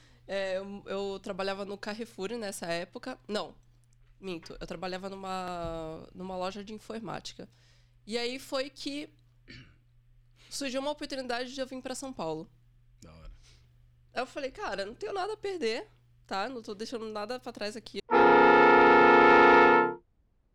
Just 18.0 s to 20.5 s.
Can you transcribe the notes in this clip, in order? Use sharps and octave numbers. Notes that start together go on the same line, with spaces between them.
C#3 F3 B3 F4 A4 A#4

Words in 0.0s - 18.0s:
É, eu, eu trabalhava no Carrefour nessa época. Não, minto. Eu trabalhava numa, numa loja de informática. E aí foi que surgiu uma oportunidade de eu vir pra São Paulo. Da hora. Aí eu falei, cara, não tenho nada a perder, tá? Não tô deixando nada pra trás aqui.